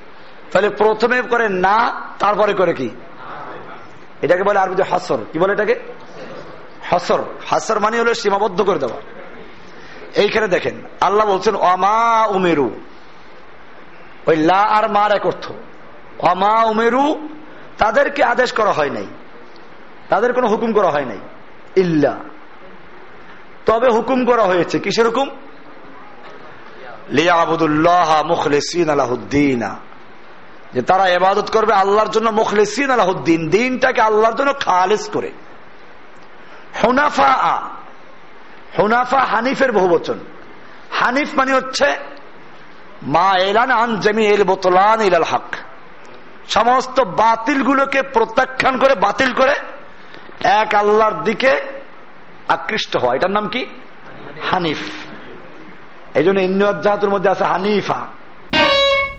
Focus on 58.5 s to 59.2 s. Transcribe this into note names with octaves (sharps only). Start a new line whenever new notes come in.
D#4
D5
C#5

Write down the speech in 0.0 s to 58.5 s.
তাহলে প্রথমে করে না, তারপরে করে কি? এটাকে বলে আরবিতে হাসর। কি বলে এটাকে? হাসর। হাসর মানে হলো সীমাবদ্ধ করে দেওয়া। এইখানে দেখেন, আল্লাহ বলছেন অমা উমেরু। ওই লা আর মার এক অর্থ। অমা উমেরু। তাদেরকে আদেশ করা হয় নাই। তাদের কোনো হুকুম করা হয় নাই। ইল্লা। তবে হুকুম করা হয়েছে। কিসের হুকুম? মুখলেসিন আলাহুদ্দিনা। যে তারা এবাদত করবে আল্লাহর জন্য মুখলেসিন আলাহুদ্দিন। দিনটাকে আল্লাহর জন্য খালিস করে। হুনাফা হুনাফা হানিফের বহু বচন। হানিফ মানে হচ্ছে, মা এলান আন জমি এল বোতলান ইলাল হক। সমস্ত বাতিলগুলোকে প্রত্যাখ্যান করে, বাতিল করে, এক আল্লাহর দিকে আকৃষ্ট হওয়া। এটার নাম কি? হানিফ। এই জন্য ইন্দাহাতুর মধ্যে আছে হানিফা।